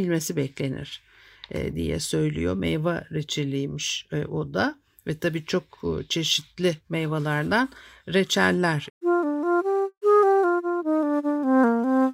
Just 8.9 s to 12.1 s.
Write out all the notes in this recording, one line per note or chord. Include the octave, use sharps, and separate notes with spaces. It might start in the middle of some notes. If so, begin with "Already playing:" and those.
F4
D4
F4
G4
G#4
G4
F4
F4
D#4
D4
D4
C4
A#3
C4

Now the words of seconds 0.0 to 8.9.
bilmesi beklenir diye söylüyor. Meyve reçeliymiş e, o da ve tabii çok e, çeşitli meyvelerden reçeller